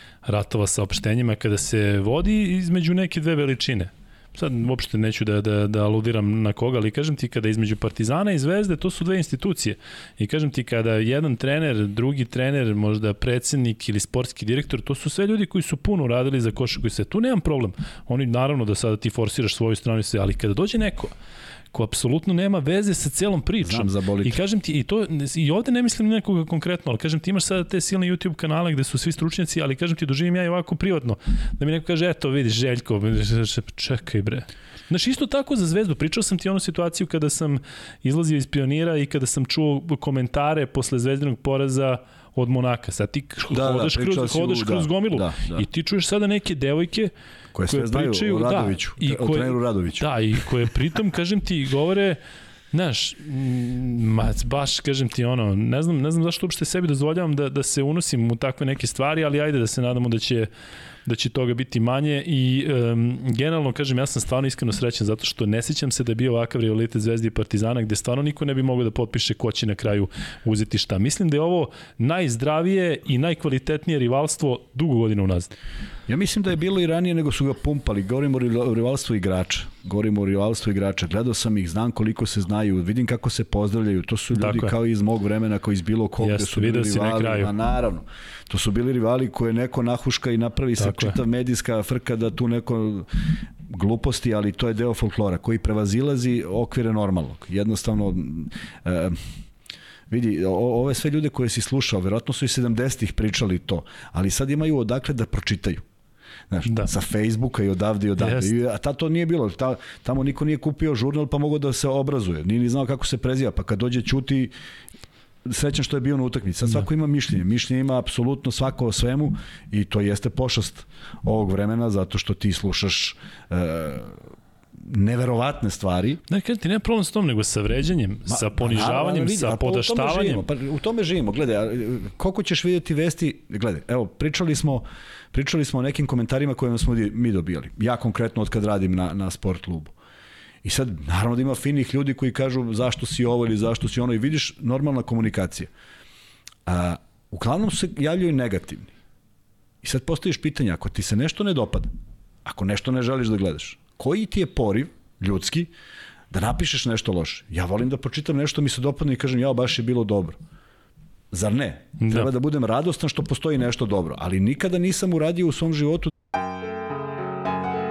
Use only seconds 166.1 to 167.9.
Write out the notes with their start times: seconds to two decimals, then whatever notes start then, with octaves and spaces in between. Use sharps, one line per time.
166.34 F#2 G5
166.62 A3
166.90 C#3
167.18 F#3
167.45 F#2 G#5
167.64 F#5
167.74 A3